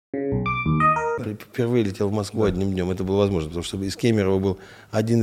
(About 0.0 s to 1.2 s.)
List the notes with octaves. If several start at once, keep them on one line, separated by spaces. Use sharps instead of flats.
C#3
B1
D6
D#2
D#5
A#4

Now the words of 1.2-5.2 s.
впервые летел в Москву одним днем. Это было возможно, потому что из Кемерово был один